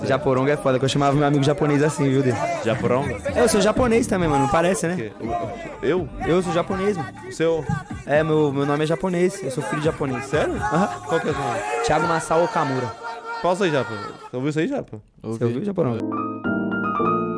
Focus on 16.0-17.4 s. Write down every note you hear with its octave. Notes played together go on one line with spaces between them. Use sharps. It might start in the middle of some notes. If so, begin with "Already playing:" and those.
Already playing: A2 A3 C4 D#4
D6
D#6
A1 A2 G3 A#3 D#4 F6
F6
D#6
A#1 A#2 A3 D6
D#6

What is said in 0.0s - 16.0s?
aí. Japoronga é foda, que eu chamava meu amigo japonês assim, viu, dele? Japoronga? Eu sou japonês também, mano, não parece, né? Eu? Eu sou japonês, mano. O seu? É, meu, meu nome é japonês, eu sou filho de japonês. Sério? Aham. Qual que é o seu nome? Thiago Masao Okamura. Pausa aí, Japa. Você ouviu isso aí, Japa? Você ouviu, Japoronga?